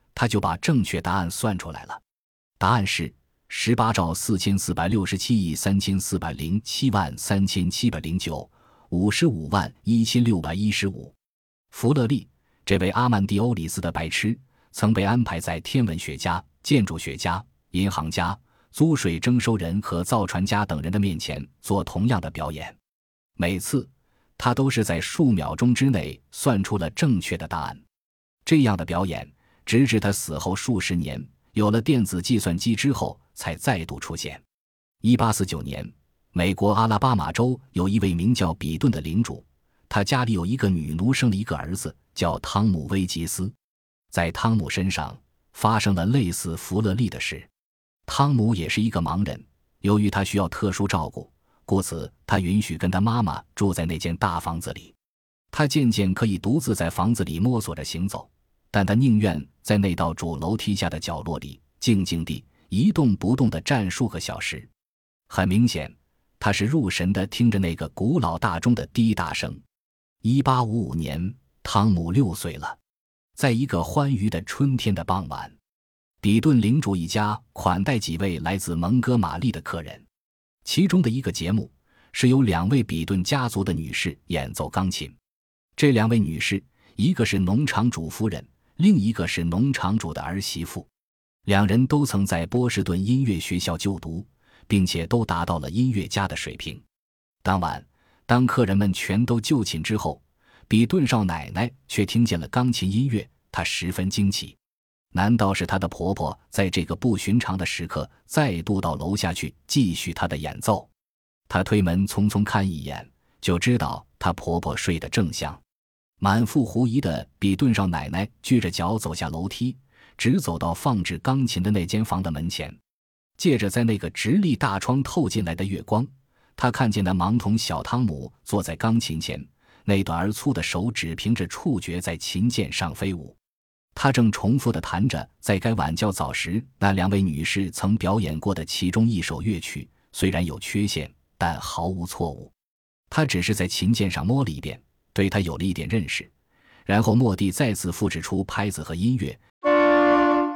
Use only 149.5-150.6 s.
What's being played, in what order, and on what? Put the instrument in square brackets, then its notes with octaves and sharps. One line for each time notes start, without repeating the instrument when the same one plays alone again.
[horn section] D4 F4 [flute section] D5 C#6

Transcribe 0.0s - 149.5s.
他就把正确答案算出来了，答案是十八兆四千四百六十七亿三千四百零七万三千七百零九五十五万一千六百一十五。弗勒利这位阿曼蒂欧里斯的白痴，曾被安排在天文学家、建筑学家、银行家、租税征收人和造船家等人的面前做同样的表演。每次，他都是在数秒钟之内算出了正确的答案。这样的表演。直至他死后数十年，有了电子计算机之后，才再度出现。一八四九年，美国阿拉巴马州有一位名叫比顿的领主，他家里有一个女奴，生了一个儿子，叫汤姆·威吉斯。在汤姆身上发生了类似弗勒利的事。汤姆也是一个盲人，由于他需要特殊照顾，故此他允许跟他妈妈住在那间大房子里。他渐渐可以独自在房子里摸索着行走。但他宁愿在那道主楼梯下的角落里静静地一动不动地站数个小时。很明显，他是入神地听着那个古老大钟的滴答声。一八五五年，汤姆六岁了。在一个欢愉的春天的傍晚，比顿领主一家款待几位来自蒙哥马利的客人。其中的一个节目是由两位比顿家族的女士演奏钢琴。这两位女士，一个是农场主夫人。另一个是农场主的儿媳妇，两人都曾在波士顿音乐学校就读，并且都达到了音乐家的水平。当晚，当客人们全都就寝之后，比顿少奶奶却听见了钢琴音乐，她十分惊奇。难道是她的婆婆在这个不寻常的时刻再度到楼下去继续她的演奏？她推门匆匆看一眼，就知道她婆婆睡得正香。满腹狐疑的比顿少奶奶撅着脚走下楼梯，直走到放置钢琴的那间房的门前。借着在那个直立大窗透进来的月光，他看见那盲童小汤姆坐在钢琴前，那短而粗的手指凭着触觉在琴键上飞舞。他正重复地弹着在该晚较早时那两位女士曾表演过的其中一首乐曲，虽然有缺陷，但毫无错误。他只是在琴键上摸了一遍。对他有了一点认识，然后莫蒂再次复制出拍子和音乐，